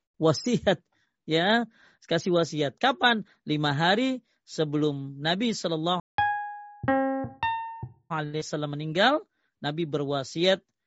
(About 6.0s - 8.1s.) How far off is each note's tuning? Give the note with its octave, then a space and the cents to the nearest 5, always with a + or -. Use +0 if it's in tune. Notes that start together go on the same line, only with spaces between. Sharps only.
G#5 -10
C4 +40
A#5 -45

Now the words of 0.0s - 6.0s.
wasiat. Ya, kasih wasiat. Kapan? Lima hari sebelum Nabi Shallallahu